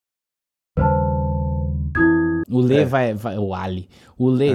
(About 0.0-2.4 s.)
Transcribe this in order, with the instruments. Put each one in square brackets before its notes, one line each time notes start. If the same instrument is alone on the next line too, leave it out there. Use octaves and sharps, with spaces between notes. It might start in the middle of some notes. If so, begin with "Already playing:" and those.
[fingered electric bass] D#2 C#3 G3 [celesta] B4 C5 A5
[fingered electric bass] F2 E3 [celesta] E4 D#6 G#6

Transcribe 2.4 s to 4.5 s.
O Lê é. vai, vai... O Ali. O Lê, é.